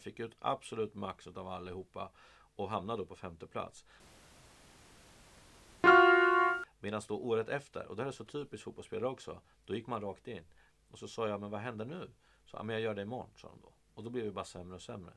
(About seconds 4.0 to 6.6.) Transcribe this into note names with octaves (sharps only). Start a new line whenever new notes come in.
F4 F#4 F6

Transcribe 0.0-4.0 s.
Fick ut absolut max av allihopa och hamnade då på femte plats.